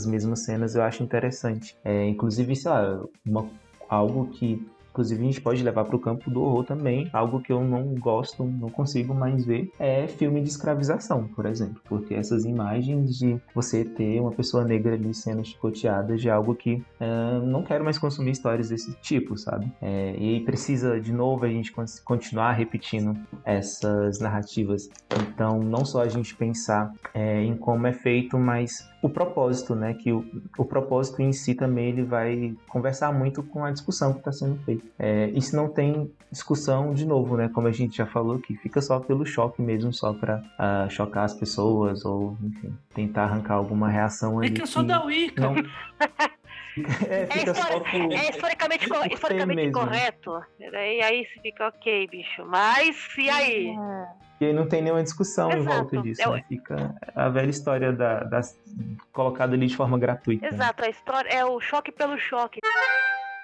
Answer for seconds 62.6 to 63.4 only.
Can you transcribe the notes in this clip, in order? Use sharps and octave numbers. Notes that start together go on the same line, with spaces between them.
A4
A#5
F#5
C5
G5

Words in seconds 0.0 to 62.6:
mesmas cenas, eu acho interessante. É, inclusive, sei lá, uma, algo que Inclusive, a gente pode levar para o campo do horror também. Algo que eu não gosto, não consigo mais ver, é filme de escravização, por exemplo. Porque essas imagens de você ter uma pessoa negra ali sendo chicoteada de algo que uh, não quero mais consumir histórias desse tipo, sabe? É, e precisa, de novo, a gente continuar repetindo essas narrativas. Então, não só a gente pensar é, em como é feito, mas o propósito, né? Que o, o propósito em si também ele vai conversar muito com a discussão que está sendo feita. É, e se não tem discussão, de novo, né? Como a gente já falou, que fica só pelo choque mesmo, só para uh, chocar as pessoas ou, enfim, tentar arrancar alguma reação ali. É que eu sou da Wicca. Não... É, é, histori é, historicamente, co historicamente correto. E aí você fica ok, bicho. Mas e aí? E aí não tem nenhuma discussão Exato. em volta disso. É né? Fica a velha história da, da, colocada ali de forma gratuita. Exato, a história é o choque pelo choque.